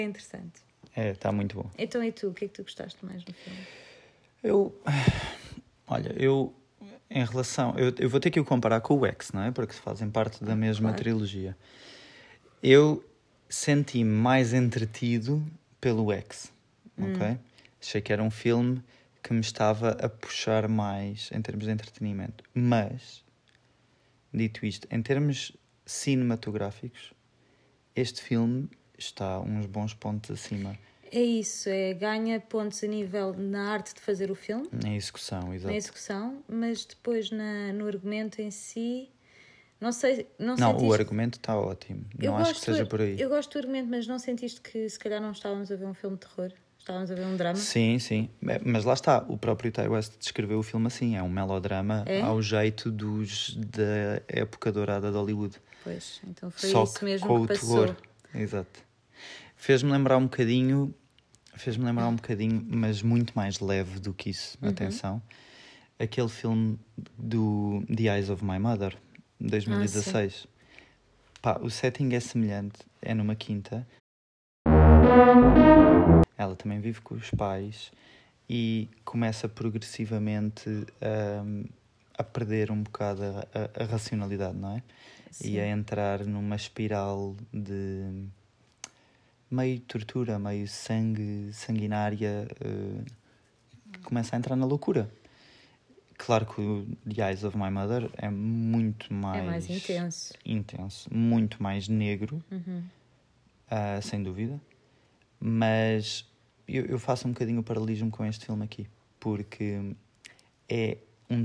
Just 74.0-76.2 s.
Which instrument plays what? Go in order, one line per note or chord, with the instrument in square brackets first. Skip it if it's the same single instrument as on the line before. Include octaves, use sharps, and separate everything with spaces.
[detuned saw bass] D#2
B3
G#1
D#4
F2
E2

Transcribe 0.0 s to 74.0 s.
interessante. É, está muito bom. Então, e tu? O que é que tu gostaste mais no filme? Eu. Olha, eu. Em relação. Eu, eu vou ter que o comparar com o X, não é? Porque fazem parte da mesma claro. trilogia. Eu senti-me mais entretido pelo X, ok? Achei que era um filme que me estava a puxar mais em termos de entretenimento. Mas, dito isto, em termos cinematográficos, este filme está uns bons pontos acima É isso, é ganha pontos a nível na arte de fazer o filme, na execução, exato. na execução, mas depois na, no argumento em si, não sei, não, Não, sentiste... o argumento está ótimo. Eu não acho que seja por aí. Eu gosto do argumento, mas não sentiste que se calhar não estávamos a ver um filme de terror? Estávamos a ver um drama? Sim, sim. Mas lá está, o próprio Ty West descreveu o filme assim: é um melodrama É? ao jeito dos da época dourada de Hollywood. Pois, então foi Só isso que mesmo com que o passou. terror. Exato. Fez-me lembrar um bocadinho, fez-me lembrar um bocadinho, mas muito mais leve do que isso. Uhum. Atenção. Aquele filme do The Eyes of My Mother, de 2016. Pá, o setting é semelhante, é numa quinta,